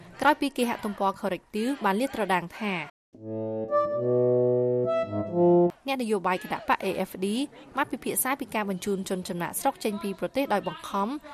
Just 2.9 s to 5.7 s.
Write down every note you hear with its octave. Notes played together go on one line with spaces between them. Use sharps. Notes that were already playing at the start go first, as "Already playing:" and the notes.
A2
D5
B2
E5
G#2
F3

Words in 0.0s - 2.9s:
ក្រោយពីគេហទំព័រ Corrective បានលាតត្រដាងថា